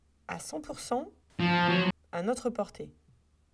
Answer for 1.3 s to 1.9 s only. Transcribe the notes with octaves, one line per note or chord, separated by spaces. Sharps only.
F3
F#3